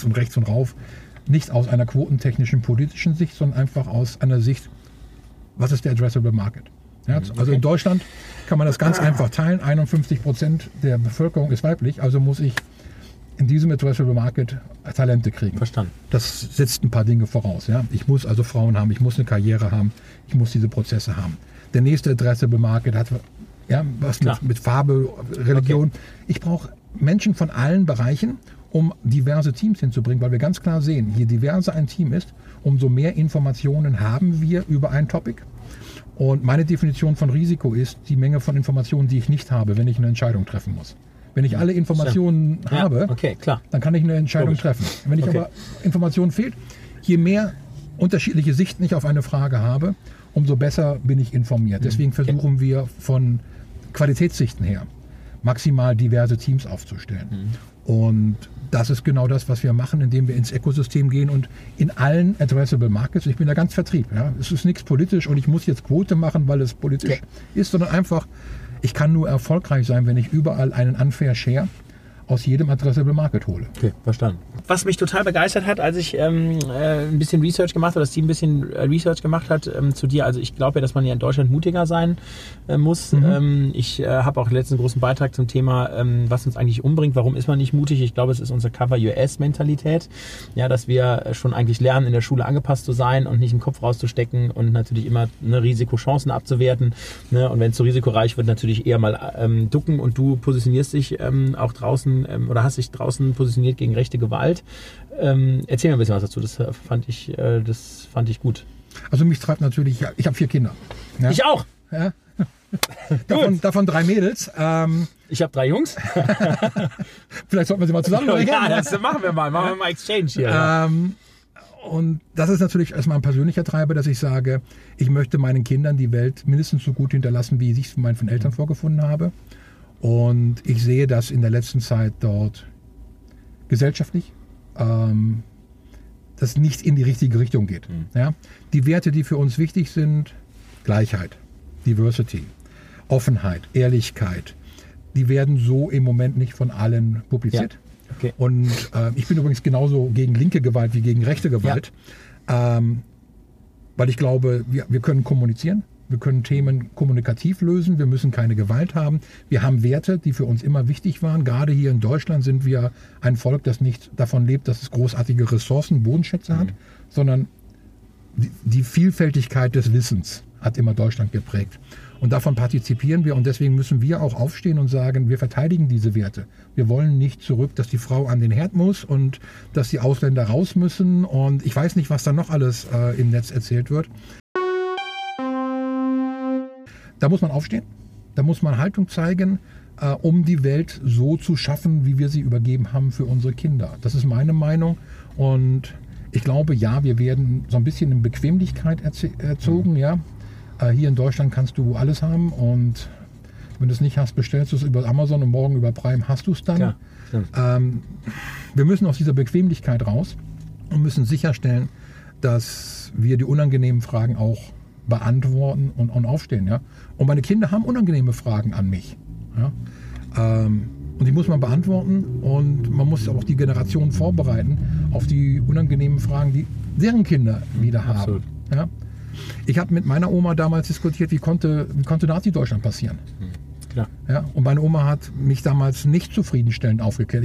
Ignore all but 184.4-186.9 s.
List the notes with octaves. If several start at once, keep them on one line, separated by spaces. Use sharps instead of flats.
F#4
G5
C4